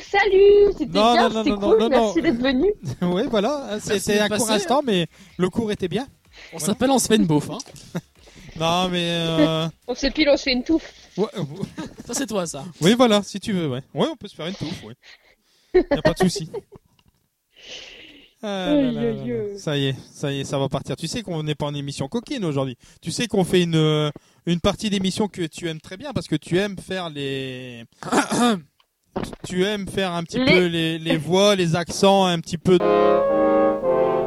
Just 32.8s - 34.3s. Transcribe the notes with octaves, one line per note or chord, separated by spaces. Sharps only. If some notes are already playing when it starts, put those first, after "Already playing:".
Already playing: G#2 F3 G#3
C#5
D#2 D#3 G#3
D2 C3 F3 A3 C5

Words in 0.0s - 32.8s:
Salut C'était Non, bien, non, non, c'était non, cool. non, non, Merci d'être venu. ouais, voilà. C'était un court instant, mais le cours était bien. On s'appelle, on se fait une beauf. Hein. Non, mais. Euh... On se pile, on se fait une touffe. ouais, euh, Ça, c'est toi, ça. oui, voilà, si tu veux, ouais. Ouais, on peut se faire une touffe, ouais. Y a pas de souci. Ah, là, là, là. Ça y est, ça y est, ça va partir. Tu sais qu'on n'est pas en émission coquine aujourd'hui. Tu sais qu'on fait une euh, une partie d'émission que tu aimes très bien parce que tu aimes faire les tu aimes faire un petit Les- peu les, les voix, les accents, un petit peu